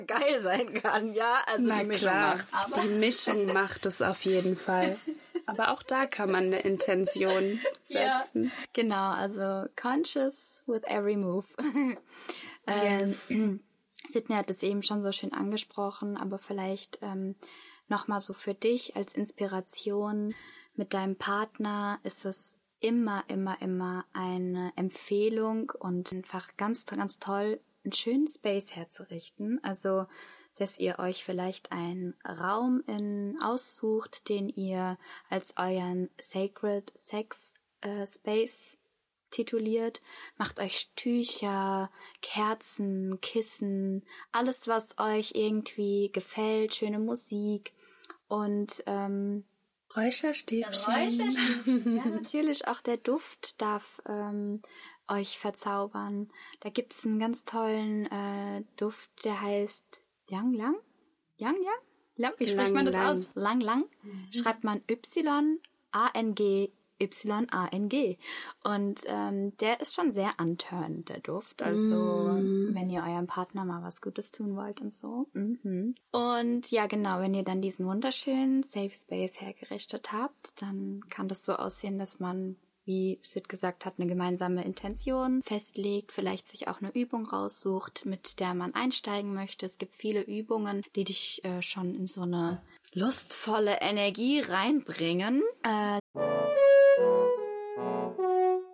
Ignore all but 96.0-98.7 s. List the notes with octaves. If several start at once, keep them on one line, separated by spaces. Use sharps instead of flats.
E2 C#3 E3 A3 D5
C#5
A2 F#3 A3 B4
G#4
B2 F#3 A3
F#4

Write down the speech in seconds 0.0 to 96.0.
geil sein kann, ja? Also Na die Mischung klar, macht. Die Mischung macht es auf jeden Fall. Aber auch da kann man eine Intention setzen. Ja. Genau, also conscious with every move. yes. Ähm, Sidney hat es eben schon so schön angesprochen, aber vielleicht ähm, nochmal so für dich als Inspiration mit deinem Partner ist es immer, immer, immer eine Empfehlung und einfach ganz, ganz toll, einen schönen Space herzurichten. Also dass ihr euch vielleicht einen Raum in aussucht, den ihr als euren Sacred Sex äh, Space tituliert. Macht euch Tücher, Kerzen, Kissen, alles, was euch irgendwie gefällt, schöne Musik und ähm, Räucherstäbchen. Räucherstäbchen. ja, natürlich auch der Duft darf ähm, euch verzaubern. Da gibt's einen ganz tollen äh, Duft, der heißt Yang Lang? Yang Yang? Lang, wie spricht lang, man das lang. aus? Lang Lang? Mhm. Schreibt man Y-A-N-G Y-A-N-G. Und ähm, der ist schon sehr unturned, der Duft. Also, mm. wenn ihr eurem Partner mal was Gutes tun wollt und so. Mhm. Und ja, genau, wenn ihr dann diesen wunderschönen Safe Space hergerichtet habt, dann kann das so aussehen, dass man wie Sid gesagt hat, eine gemeinsame Intention festlegt, vielleicht sich auch eine Übung raussucht, mit der man einsteigen möchte. Es gibt viele Übungen, die dich äh, schon in so eine lustvolle Energie reinbringen. Äh,